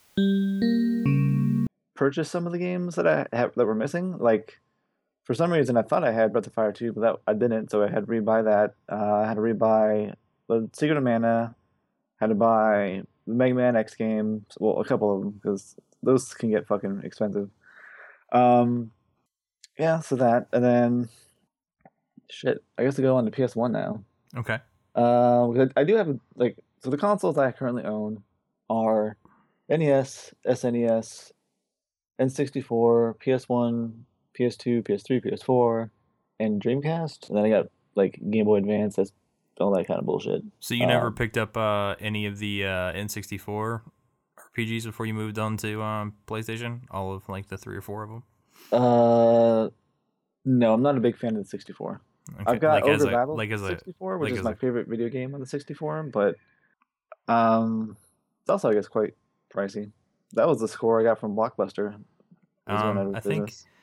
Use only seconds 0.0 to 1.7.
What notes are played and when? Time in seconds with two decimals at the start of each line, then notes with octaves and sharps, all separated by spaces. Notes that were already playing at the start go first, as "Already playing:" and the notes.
0.17 G3
0.62 A#3
1.06 C#3